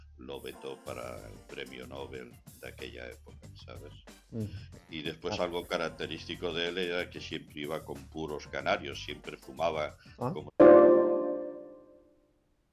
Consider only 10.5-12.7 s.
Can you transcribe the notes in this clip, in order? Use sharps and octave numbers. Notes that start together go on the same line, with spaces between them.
D4 D#4 F4 G4 C5 D5